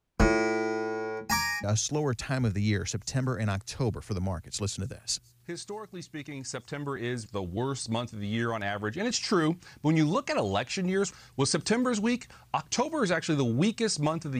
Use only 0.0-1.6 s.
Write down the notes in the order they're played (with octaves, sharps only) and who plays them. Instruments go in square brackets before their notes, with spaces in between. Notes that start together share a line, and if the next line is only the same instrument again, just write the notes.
[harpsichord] A2 [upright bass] E4 F4
[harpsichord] G#5 A#5 D6